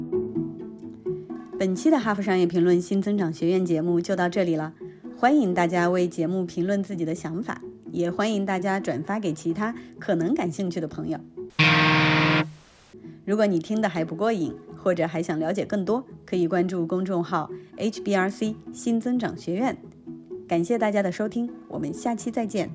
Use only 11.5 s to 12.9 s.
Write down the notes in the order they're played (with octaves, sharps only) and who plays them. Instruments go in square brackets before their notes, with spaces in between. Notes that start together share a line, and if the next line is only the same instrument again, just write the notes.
[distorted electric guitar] D#3 F3